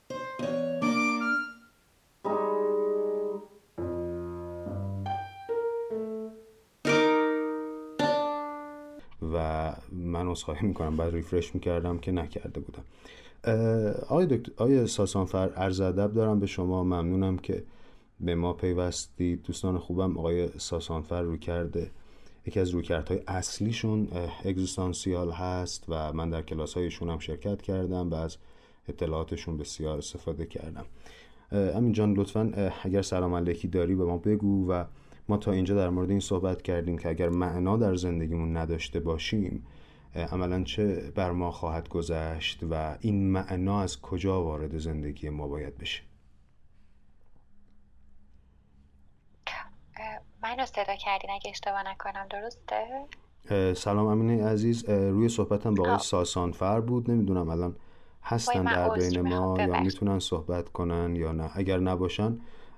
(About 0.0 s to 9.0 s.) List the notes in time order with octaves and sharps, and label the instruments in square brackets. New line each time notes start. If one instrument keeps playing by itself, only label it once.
[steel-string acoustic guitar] C5
E2 C#5
[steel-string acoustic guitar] A#3 D4 A#4 [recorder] D6
[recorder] F6
[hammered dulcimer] G3 G#3 D#4
[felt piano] F2
G2
G5
A#4
A3
[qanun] D#4 A#4 D6
D4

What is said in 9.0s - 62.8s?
و من اصخایی می‌کنم بعد ریفرش می‌کردم که نکرده بودم. آقای, دکتر، آقای ساسانفر عرض ادب دارم به شما ممنونم که به ما پیوستید دوستان خوبم آقای ساسانفر رو کرده. یکی از رویکردهای اصلیشون اگزیستانسیال هست و من در کلاس هایشون هم شرکت کردم و از اطلاعاتشون بسیار استفاده کردم. امین جان لطفا اگر سلام علیکی داری به ما بگو و ما تا اینجا در مورد این صحبت کردیم که اگر معنا در زندگیمون نداشته باشیم عملا چه بر ما خواهد گذشت و این معنا از کجا وارد زندگی ما باید بشه؟ منو صدا کردین اگه اشتباه نکنم درسته؟ سلام امینه عزیز. روی صحبتم با آقای ساسانفر بود. نمی‌دونم الان هستن در بین ما یا می‌تونن صحبت کنن یا نه؟ اگر نباشن